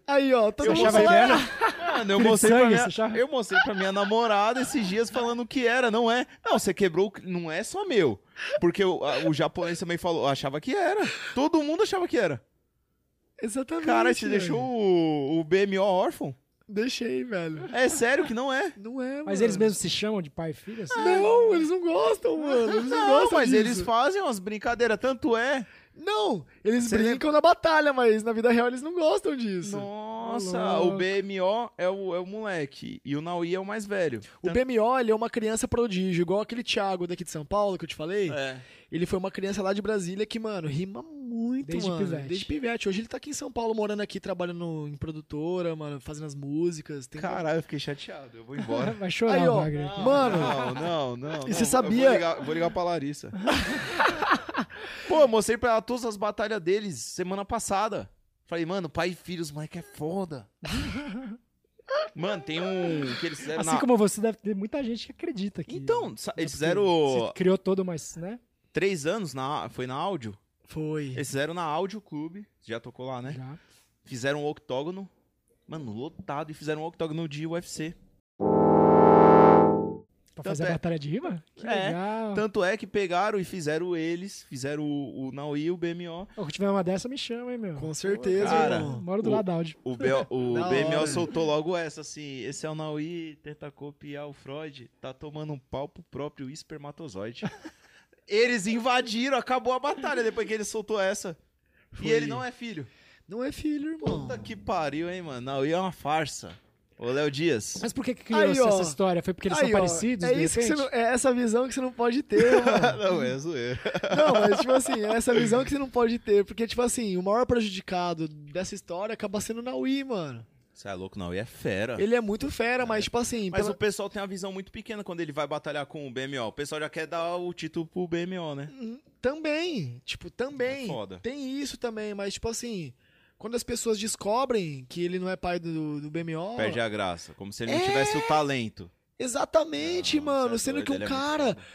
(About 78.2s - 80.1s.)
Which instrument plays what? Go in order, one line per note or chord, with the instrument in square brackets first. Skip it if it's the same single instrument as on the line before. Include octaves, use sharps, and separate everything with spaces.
[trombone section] E2 G#2 E3 G4 A4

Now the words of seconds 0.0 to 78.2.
Aí, ó, todo Eu mundo achava que era. Mano, eu mostrei, pra sangue, minha, achava? eu mostrei pra minha namorada esses dias falando que era, não é. Não, você quebrou, não é só meu. Porque o, a- o japonês também falou, achava que era. Todo mundo achava que era. Exatamente. Cara, você velho. deixou o, o BMO órfão? Deixei, velho. É sério que não é? Não é, Mas mano. eles mesmos se chamam de pai e filho? Assim? Não, eles não gostam, mano. Eles não, Não, gostam mas disso. eles fazem umas brincadeiras, tanto é. Não, eles Você brincam na batalha, mas na vida real eles não gostam disso. Nossa, louco. o BMO é o, é o moleque e o Naui é o mais velho. O BMO, ele é uma criança prodígio, igual aquele Thiago daqui de São Paulo que eu te falei. É. Ele foi uma criança lá de Brasília que, mano, rima muito, Desde mano. pivete. Desde pivete. Hoje ele tá aqui em São Paulo, morando aqui, trabalhando em produtora, mano, fazendo as músicas. Tem Caralho, eu fiquei chateado. Eu vou embora. Vai chorar, Aí, ó. Wagner. Mano, Não, não, não. E não. você Eu sabia- Vou ligar, vou ligar pra Larissa. Pô, eu mostrei pra ela todas as batalhas deles semana passada. Falei, mano, pai e filho, os moleque é foda. mano, tem um que eles fizeram Assim na... como você, deve ter muita gente que acredita que. Então, sa- eles fizeram Você criou todo, mas, né? três anos, na... foi na áudio. foi. Eles fizeram na Áudio Clube, já tocou lá, né? Já. Fizeram um octógono, mano, lotado, e fizeram um octógono de UFC.